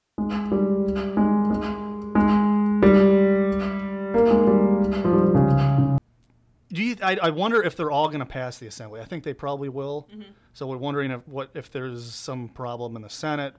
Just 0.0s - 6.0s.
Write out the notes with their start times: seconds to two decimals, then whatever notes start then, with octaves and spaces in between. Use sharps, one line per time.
0.18 G#3
0.52 G3
1.17 G#3
1.50 G#3
2.15 G#3
2.82 G3
4.14 A#3
4.30 G#3
4.47 G3
5.04 F3
5.13 G3
5.24 F3
5.35 C#3
5.78 C#3